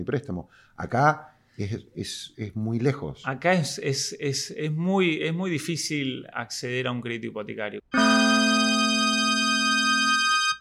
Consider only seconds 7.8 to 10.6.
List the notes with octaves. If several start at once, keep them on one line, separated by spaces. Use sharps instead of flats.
A3 C4 D#6 G6